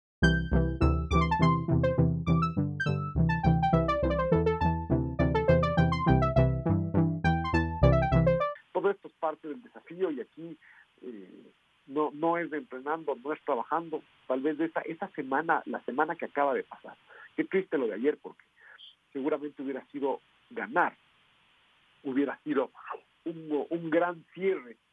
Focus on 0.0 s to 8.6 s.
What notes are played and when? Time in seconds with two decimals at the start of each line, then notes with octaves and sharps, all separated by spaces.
0.22 C2 C3 E3 G6
0.52 C2 C3 E3
0.81 D2 C3 E3 E6
1.11 D2 C3 E3 D6
1.21 C6
1.31 A5
1.39 E2 C3 E3 C6
1.68 E2 C3 E3
1.83 C5
1.98 E2 C3 E3
2.26 E2 C3 E3 D6
2.42 E6
2.56 G2 D3
2.80 G6
2.86 G2 D3 E6
3.15 D2 C3 E3
3.29 A5
3.43 D2 C3 E3 G5
3.63 G5
3.73 C2 C3 E3 E5
3.88 D5
4.02 C2 C3 E3 C5
4.10 D5
4.18 C5
4.32 E2 E3 A4
4.46 A4
4.61 E2 E3 A5
4.89 D2 C3 E3
5.19 D2 C3 E3 D5
5.34 A4
5.48 E2 C3 E3 C5
5.63 D5
5.77 E2 C3 E3 G5
5.92 C6
6.06 C2 C3 E3 G5
6.22 E5
6.36 C2 C3 E3 E5
6.66 G2 E3
6.94 G2 E3
7.24 E2 E3 G5
7.44 C6
7.53 E2 E3 A5
7.82 C2 C3 E3 D5
7.92 E5
8.02 G5
8.11 C2 C3 E3 E5
8.26 C5
8.40 D5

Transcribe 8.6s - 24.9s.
todo esto es parte del desafío y aquí eh, no, no es de entrenando, no es trabajando, tal vez de esa, esa semana, la semana que acaba de pasar. Qué triste lo de ayer, porque seguramente hubiera sido ganar, hubiera sido un, un gran cierre